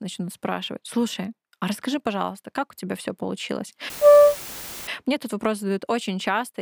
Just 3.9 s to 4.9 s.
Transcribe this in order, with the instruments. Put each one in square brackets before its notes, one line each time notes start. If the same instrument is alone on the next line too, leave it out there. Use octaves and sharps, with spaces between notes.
[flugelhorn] D5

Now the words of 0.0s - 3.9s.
начнут спрашивать, слушай, а расскажи, пожалуйста, как у тебя все получилось?